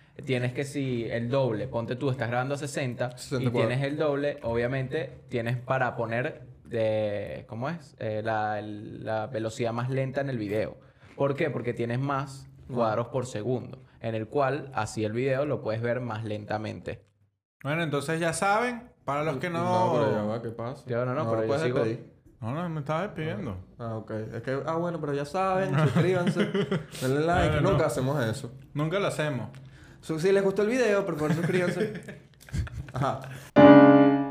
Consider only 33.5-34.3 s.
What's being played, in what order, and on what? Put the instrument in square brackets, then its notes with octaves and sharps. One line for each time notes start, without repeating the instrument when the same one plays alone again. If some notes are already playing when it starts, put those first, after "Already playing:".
[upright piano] C#3 G#3 D4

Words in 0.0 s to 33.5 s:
tienes que si el doble, ponte tú, estás grabando a 60 y 64. tienes el doble, obviamente tienes para poner de, ¿cómo es? Eh, la, el- la velocidad más lenta en el video. ¿Por qué? Porque tienes más cuadros por segundo, en el cual así el video lo puedes ver más lentamente. Bueno, entonces ya saben, para los que no... No, pero ya va, ¿qué pasa? Ya, no, no, pero yo puedes sigo- despedir. No, no, me estaba despidiendo. Ah, ok. Es que, ah, bueno, pero ya saben, suscríbanse, denle like. No. Nunca hacemos eso. Nunca lo hacemos. Si les gustó el video, por favor, suscríbanse. Ajá.